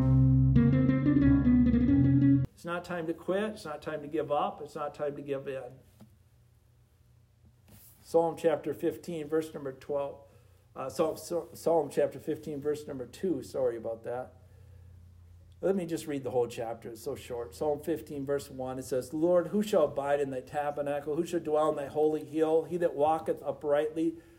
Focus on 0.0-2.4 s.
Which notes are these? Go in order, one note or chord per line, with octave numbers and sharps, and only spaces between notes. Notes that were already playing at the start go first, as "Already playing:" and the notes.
Already playing: C2 C3 C4
F2 C#3 A#3
C4
C4
D4
D4
C#2 B2 C#4
B3
B3
A#3
B3
F2 C3 C#4
C#4
C#4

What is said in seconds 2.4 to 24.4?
It's not time to quit. It's not time to give up. It's not time to give in. Psalm chapter 15, verse number 12. Uh, so, Psalm chapter 15, verse number 2. Sorry about that. Let me just read the whole chapter. It's so short. Psalm 15, verse 1. It says, Lord, who shall abide in thy tabernacle? Who shall dwell in thy holy hill? He that walketh uprightly,